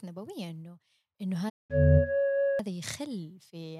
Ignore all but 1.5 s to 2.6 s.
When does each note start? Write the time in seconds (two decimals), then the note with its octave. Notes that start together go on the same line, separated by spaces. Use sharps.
1.72 E2 D3 C#5
2.07 C#5